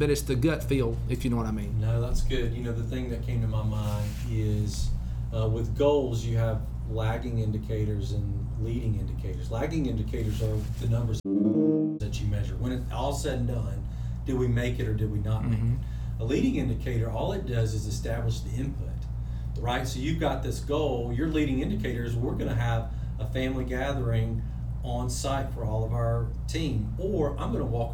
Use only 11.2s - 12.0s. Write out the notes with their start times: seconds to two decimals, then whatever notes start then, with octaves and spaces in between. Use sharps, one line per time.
11.25 G2
11.34 G#2
11.44 A2
11.54 D#3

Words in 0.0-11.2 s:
but it's the gut feel, if you know what I mean. No, that's good. You know, the thing that came to my mind is uh, with goals, you have lagging indicators and leading indicators. Lagging indicators are the numbers